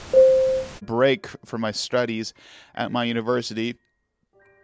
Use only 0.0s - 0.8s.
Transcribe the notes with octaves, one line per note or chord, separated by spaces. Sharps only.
C5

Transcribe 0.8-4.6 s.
break from my studies at my university